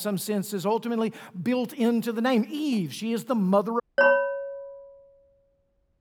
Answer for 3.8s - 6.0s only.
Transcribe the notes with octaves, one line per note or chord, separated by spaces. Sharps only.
C#5 B5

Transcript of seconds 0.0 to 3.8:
some sense, is ultimately built into the name. Eve, she is the mother